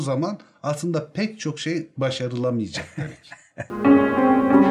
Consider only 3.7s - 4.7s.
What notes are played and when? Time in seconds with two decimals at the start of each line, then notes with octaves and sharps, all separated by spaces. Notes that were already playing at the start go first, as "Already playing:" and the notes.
Already playing: A#2 G#3
3.85 C#4
4.17 C4
4.50 G3 C#4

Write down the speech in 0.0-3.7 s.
zaman aslında pek çok şey başarılamayacak demek.